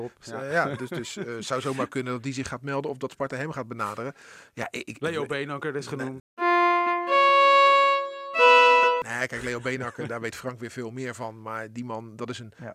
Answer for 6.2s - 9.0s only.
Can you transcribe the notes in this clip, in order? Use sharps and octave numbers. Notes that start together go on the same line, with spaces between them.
F4
C#5
B4 E5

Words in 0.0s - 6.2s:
Op. Ja. Uh, ja, dus, dus uh, zou zomaar kunnen dat die zich gaat melden of dat Sparta hem gaat benaderen. Ja, ik, Leo Beenakker is genoemd.